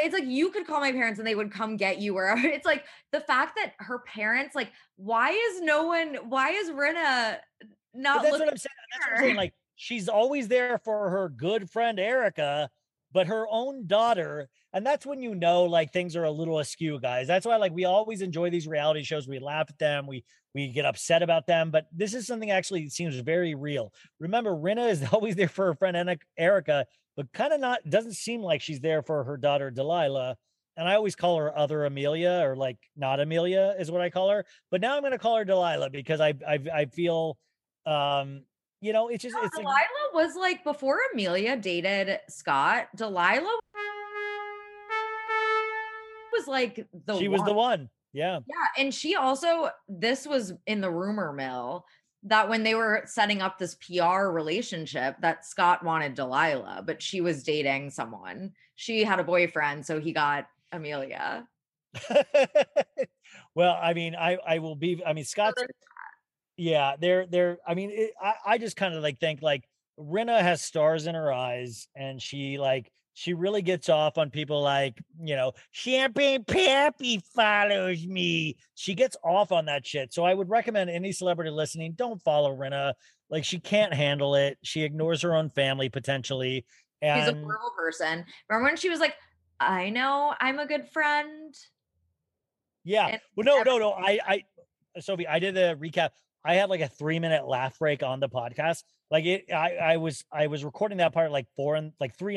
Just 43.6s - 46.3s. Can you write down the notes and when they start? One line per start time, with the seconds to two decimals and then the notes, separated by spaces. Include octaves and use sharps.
43.76 G#4
44.14 G#4
44.90 A4
45.29 A4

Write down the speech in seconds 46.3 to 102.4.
was like the she was the one yeah Yeah. And she also, this was in the rumor mill that when they were setting up this PR relationship, that Scott wanted Delilah, but she was dating someone. She had a boyfriend, so he got Amelia. well i mean i i will be i mean scott's yeah they're they're i mean it, i i just kind of like think like Rinna has stars in her eyes and she like she really gets off on people like you know Champagne Papi follows me she gets off on that shit so i would recommend any celebrity listening don't follow Rinna. like she can't handle it she ignores her own family potentially She's a horrible person. Remember when she was like, I know I'm a good friend? Yeah. And Well, no, no, no. I, I, Sophie, I did a recap. I had like a three minute laugh break on the podcast. Like it, I, I was, I was recording that part like four and like three